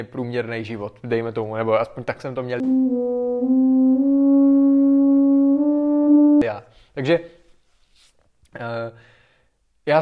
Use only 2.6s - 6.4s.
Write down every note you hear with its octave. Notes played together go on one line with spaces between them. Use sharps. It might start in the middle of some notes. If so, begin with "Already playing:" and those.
Already playing: C4
B3
C4
C#4
D4
D4